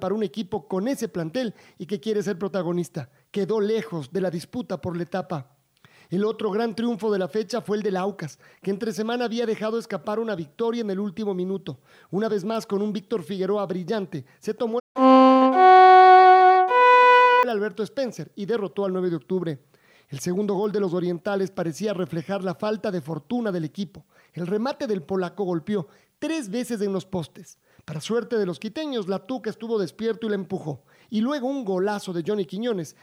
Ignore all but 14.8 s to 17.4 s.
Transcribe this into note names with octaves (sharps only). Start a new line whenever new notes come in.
C4
F#4
B4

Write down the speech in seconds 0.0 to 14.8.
para un equipo con ese plantel y que quiere ser protagonista. Quedó lejos de la disputa por la etapa el otro gran triunfo de la fecha fue el del Aucas, que entre semana había dejado escapar una victoria en el último minuto. Una vez más, con un Víctor Figueroa brillante, se tomó